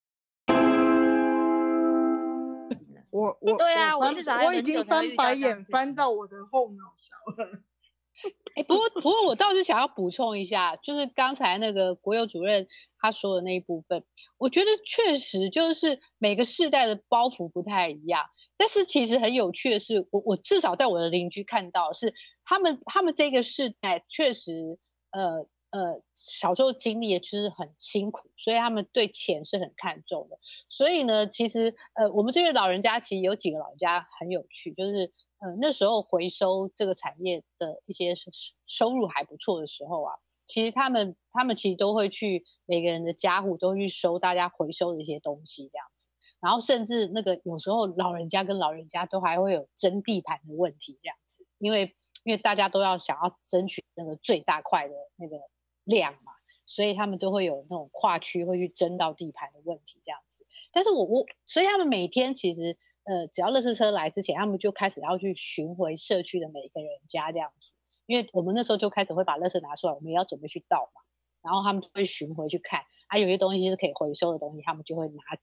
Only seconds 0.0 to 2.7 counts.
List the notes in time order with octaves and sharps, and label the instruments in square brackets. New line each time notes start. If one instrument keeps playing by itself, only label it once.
[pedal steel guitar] C4 E4 G#4 C5 G#5